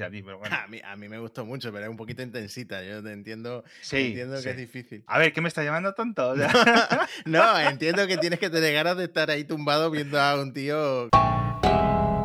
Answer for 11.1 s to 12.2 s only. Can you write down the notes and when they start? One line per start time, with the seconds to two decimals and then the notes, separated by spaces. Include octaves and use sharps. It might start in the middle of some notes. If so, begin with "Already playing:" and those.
11.13 A#1 G#2 D3 E5 G5 G#5 C#6
11.63 E1 C2 F2 G#3 G4 E5 F#5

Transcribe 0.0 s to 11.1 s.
si a ti, pero bueno. A mí, a mí me gustó mucho, pero es un poquito intensita. Yo te entiendo, Sí, entiendo sí. que es difícil. A ver, ¿qué me está llamando tonto? O sea, No, entiendo que tienes que tener ganas de estar ahí tumbado viendo a un tío